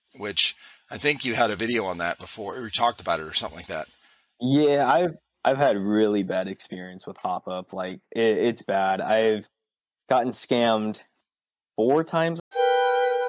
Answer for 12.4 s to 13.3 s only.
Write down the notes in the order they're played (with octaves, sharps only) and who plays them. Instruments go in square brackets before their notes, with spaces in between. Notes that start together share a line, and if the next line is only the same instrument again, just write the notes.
[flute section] A#4 B4 [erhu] G5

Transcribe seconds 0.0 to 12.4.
which I think you had a video on that before, or talked about it, or something like that. Yeah, I've I've had really bad experience with hop up. Like it, it's bad. I've gotten scammed four times.